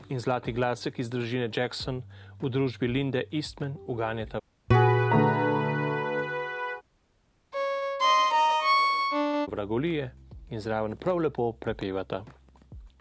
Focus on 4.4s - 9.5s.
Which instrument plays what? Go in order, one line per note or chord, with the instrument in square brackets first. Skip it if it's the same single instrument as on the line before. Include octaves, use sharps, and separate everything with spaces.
[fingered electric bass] A#2 [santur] F#4 G#4 [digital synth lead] B4
[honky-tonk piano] D3 A3 A#5
[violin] C#5
D#5 C6
D#5 A#5
C#6
D4